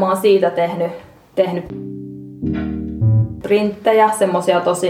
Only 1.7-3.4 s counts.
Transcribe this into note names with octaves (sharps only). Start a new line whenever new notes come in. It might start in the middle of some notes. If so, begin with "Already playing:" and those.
Already playing: C3 G3 D4 G4
D#2 D#3 G3
A2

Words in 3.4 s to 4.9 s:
printtejä, semmosia tosi